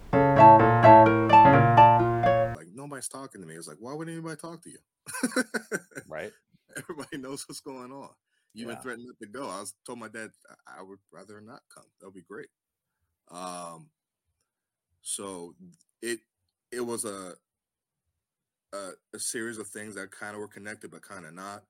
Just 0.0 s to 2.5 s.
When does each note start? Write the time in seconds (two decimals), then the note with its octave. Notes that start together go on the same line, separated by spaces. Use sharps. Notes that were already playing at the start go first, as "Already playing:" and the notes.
0.13 C#3 A4
0.36 A2 C#5 E5 A5
0.59 A#2 A4
0.83 A2 C#5 E5 A5
1.06 A#4
1.29 D5 A5
1.45 C#3
1.53 A#2 A#4
1.77 D5 A5
1.99 F4
2.23 C#5 F5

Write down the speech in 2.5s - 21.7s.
Like nobody's talking to me. It's like, why would anybody talk to you? right. Everybody knows what's going on. You yeah. even threatened to go. I was told my dad I would rather not come. That would be great. Um, so it it was a, a a, series of things that kind of were connected but kind of not.